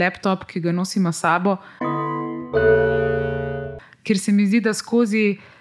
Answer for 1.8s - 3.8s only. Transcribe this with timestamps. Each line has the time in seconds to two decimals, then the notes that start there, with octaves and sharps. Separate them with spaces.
1.81 D3 B3 E4 D#5 B5 C6 D#6
2.54 D#2 C#3 A4 C#5 E5 F#6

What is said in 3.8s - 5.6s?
ker se mi zdi, da skozi,